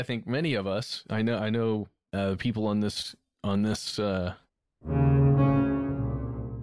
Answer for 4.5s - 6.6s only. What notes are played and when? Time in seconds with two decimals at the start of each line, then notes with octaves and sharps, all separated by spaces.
4.84 D#2 C#3
5.37 D2 C#3 C#4
5.91 C2 A#2